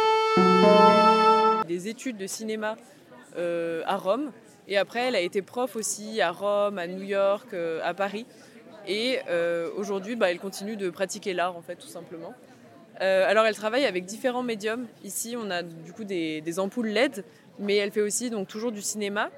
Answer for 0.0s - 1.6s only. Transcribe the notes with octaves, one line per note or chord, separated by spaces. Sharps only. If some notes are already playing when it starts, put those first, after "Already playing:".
Already playing: A4
F#3
G#3
A3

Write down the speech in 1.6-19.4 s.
des études de cinéma à Rome. Et après, elle a été prof aussi à Rome, à New York, à Paris. Et aujourd'hui, bah, elle continue de pratiquer l'art en fait, tout simplement. Euh, alors elle travaille avec différents médiums. Ici on a du coup des, ampoules LED, mais elle fait aussi donc toujours du cinéma.